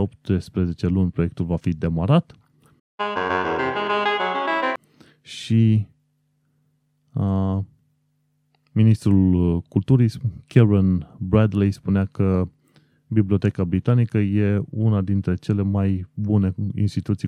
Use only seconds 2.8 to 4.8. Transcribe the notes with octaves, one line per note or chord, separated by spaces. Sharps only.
G#3
F#2
F#2
E2
C3
G#3
G#3
G#4
F#3
C#4
E4
C4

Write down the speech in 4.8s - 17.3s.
și uh, ministrul culturii, Karen Bradley, spunea că Biblioteca Britanică e una dintre cele mai bune instituții